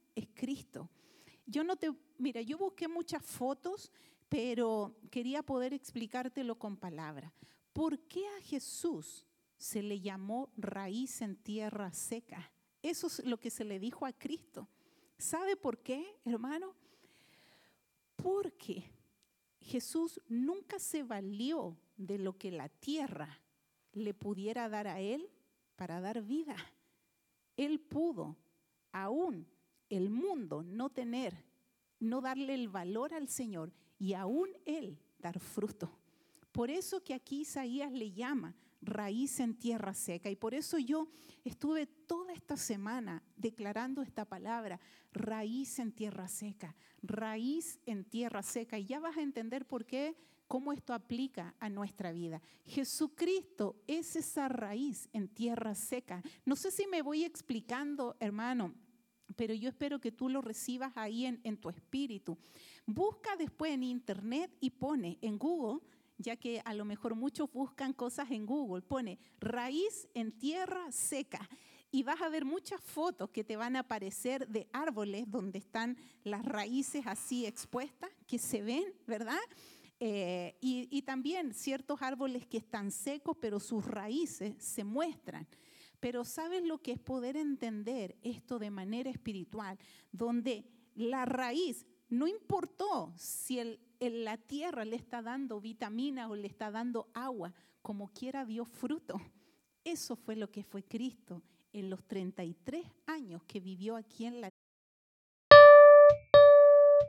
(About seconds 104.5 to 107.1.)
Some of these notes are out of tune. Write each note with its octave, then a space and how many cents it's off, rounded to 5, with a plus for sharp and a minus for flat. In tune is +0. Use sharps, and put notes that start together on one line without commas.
D5 -10
D5 -25